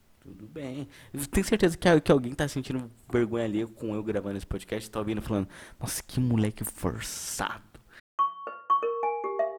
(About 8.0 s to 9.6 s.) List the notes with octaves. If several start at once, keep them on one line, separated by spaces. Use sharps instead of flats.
C#6
B4
C#6
A#4
G#5
G4
E5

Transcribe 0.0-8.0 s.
tudo bem. Tenho certeza que, que alguém tá sentindo vergonha ali com eu gravando esse podcast, tá ouvindo falando, nossa, que moleque forçado.